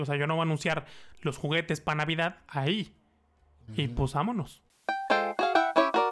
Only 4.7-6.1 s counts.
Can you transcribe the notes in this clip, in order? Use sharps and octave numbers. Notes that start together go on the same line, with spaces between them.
G5
G#3 F4 A4 C5 G5
F#4 G#4 F5
E4 E5 F#5 G5
C#4 E4 G4 C#5 E5
F#4 A#4 D5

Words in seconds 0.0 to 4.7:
O sea, yo no voy a anunciar los juguetes para Navidad ahí. Y pues, vámonos.